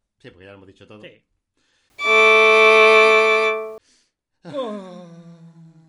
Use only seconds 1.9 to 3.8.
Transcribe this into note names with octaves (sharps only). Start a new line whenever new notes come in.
A3 D6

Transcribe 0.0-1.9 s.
sí, porque ya lo hemos dicho todo. Sí.